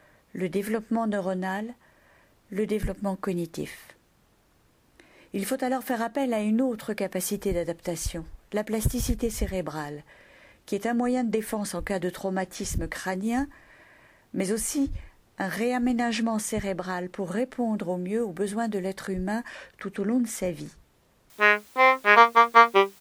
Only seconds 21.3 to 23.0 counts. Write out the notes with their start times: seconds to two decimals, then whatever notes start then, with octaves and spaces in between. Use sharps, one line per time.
21.41 G#3
21.78 C4
22.06 G#3
22.16 A#3
22.36 A#3
22.55 A#3
22.75 G3